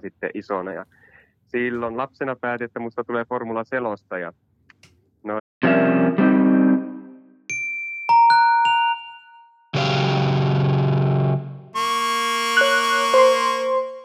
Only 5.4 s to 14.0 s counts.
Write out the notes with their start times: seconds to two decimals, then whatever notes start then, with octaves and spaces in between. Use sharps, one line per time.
5.63 C3 F3 G3 C#4 A#4 E5
6.18 G3 C4 D#4
7.50 D7
8.09 A#5
8.30 F#6
8.65 F7
9.74 C#3 F#3 G4 C#5 F5
11.76 A#3 C#6
12.57 C#5 F#6
13.14 C5 C6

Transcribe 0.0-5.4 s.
sitten isona. Ja silloin lapsena päätin, että musta tulee formula selostaja. No